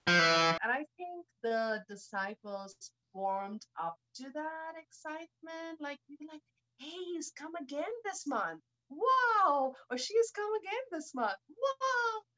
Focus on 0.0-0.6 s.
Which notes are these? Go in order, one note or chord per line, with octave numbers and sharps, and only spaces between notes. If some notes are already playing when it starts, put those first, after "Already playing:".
F3
E3